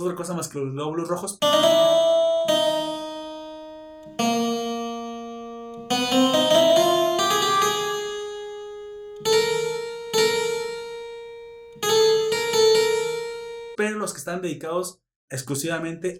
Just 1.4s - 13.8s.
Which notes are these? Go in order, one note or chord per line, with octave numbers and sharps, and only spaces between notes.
D4
D#4
E4
D#4
A#3
B3
C4
D#4
D#4
E4
F4
G4
G#4
G4
G#4
A4
A#4
A4
A#4
G#4
A4
A#4
A4
A#4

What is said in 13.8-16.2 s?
pero los que están dedicados exclusivamente